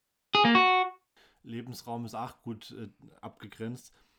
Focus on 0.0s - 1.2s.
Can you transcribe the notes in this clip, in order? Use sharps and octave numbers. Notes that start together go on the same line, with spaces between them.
G#4
A#3
F#4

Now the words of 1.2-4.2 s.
Lebensraum ist auch gut äh, abgegrenzt.